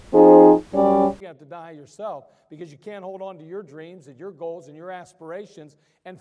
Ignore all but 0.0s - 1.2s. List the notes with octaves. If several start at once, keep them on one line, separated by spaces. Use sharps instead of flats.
F3 C4 D#4 G#4
F#2 G3 C#4 C#5 D5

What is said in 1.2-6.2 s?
you have to die yourself because you can't hold on to your dreams and your goals and your aspirations and